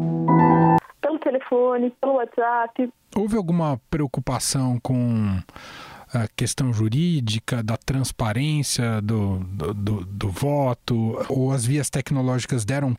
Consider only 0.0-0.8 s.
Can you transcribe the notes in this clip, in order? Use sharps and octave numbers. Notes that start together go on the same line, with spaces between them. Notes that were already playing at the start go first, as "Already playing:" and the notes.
Already playing: E3 B3
E3 B3 B5
A5
G5
A5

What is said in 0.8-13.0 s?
pelo telefone, pelo WhatsApp. Houve alguma preocupação com a questão jurídica, da transparência do, do, do, do, voto, ou as vias tecnológicas deram